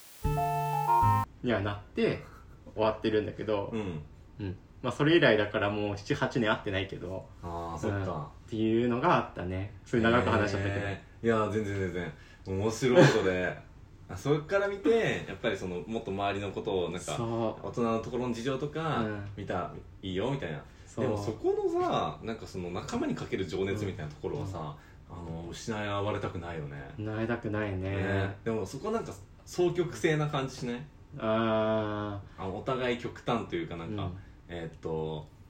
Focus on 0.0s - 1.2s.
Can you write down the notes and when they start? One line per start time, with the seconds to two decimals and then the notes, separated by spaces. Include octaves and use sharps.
0.24 D3 A4
0.37 F5
0.73 G#5
0.88 F4 A#5
1.02 G#2 C4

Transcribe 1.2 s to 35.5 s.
にはなって、終わってるんだけど、うん。うん。まあ、それ以来だからもう7、8年会ってないけど、ああそっうん っかていうのがあったね。それ長く話しちゃったけど。へー。いや全然全然。面白いことで。あそれから見てやっぱりそのもっと周りのことをなんかそ大人のところの事情とかうん。見た、いいよみたいな。でもそこのさなんかその仲間にかける情熱みたいなところはさ、あの失われたくないよね。う。なりたくないね。ね。でもそこなんか双極性な感じしない？ああのお互い極端というかなんか、うん。えーっと